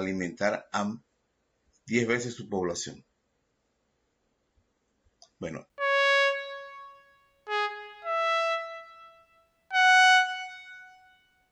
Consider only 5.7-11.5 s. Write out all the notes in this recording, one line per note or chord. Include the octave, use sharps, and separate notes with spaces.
C#5
G#4
E5
F#5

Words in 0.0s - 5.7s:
alimentar a 10 veces su población. Bueno,